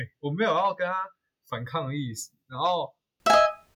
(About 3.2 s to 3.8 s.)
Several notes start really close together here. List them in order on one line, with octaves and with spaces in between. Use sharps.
E5 G#5 D#5